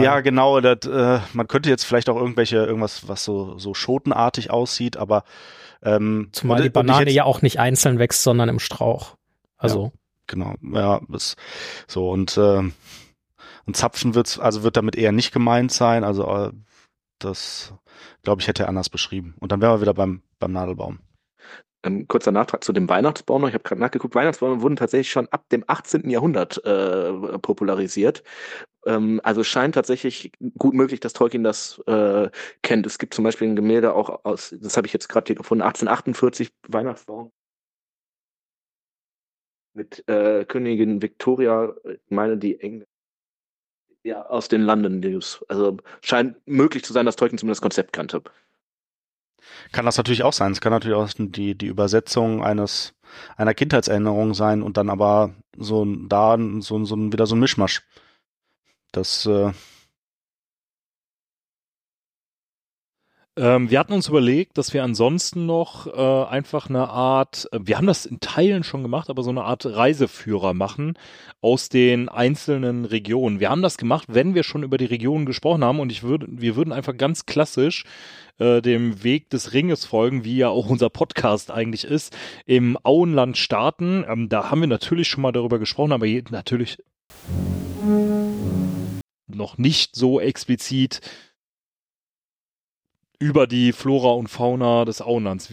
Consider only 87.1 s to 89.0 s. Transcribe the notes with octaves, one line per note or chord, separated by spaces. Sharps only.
F#1 F2
G#3
G#1 F#2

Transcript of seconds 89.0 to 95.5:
noch nicht so explizit über die Flora und Fauna des Auenlands.